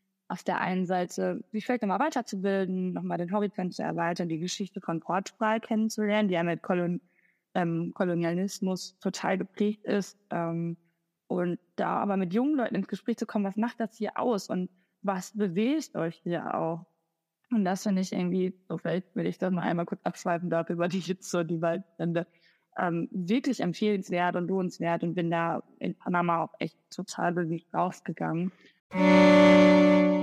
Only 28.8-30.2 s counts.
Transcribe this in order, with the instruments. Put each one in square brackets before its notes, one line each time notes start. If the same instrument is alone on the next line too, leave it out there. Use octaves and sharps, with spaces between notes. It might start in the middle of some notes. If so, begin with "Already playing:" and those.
[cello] F#3 D4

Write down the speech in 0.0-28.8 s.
auf der einen Seite sich vielleicht nochmal weiterzubilden, nochmal den Horizont zu erweitern, die Geschichte von Portugal kennenzulernen. Die haben mit Kolon ähm, Kolonialismus total geprägt ist. Ähm, und da aber mit jungen Leuten ins Gespräch zu kommen, was macht das hier aus und was bewegt euch hier auch? Und das finde ich irgendwie, so vielleicht will ich das mal einmal kurz abschweifen darf über die Hitze und die Waldbrände, ähm, wirklich empfehlenswert und lohnenswert und bin da in Panama auch echt total bewegt rausgegangen.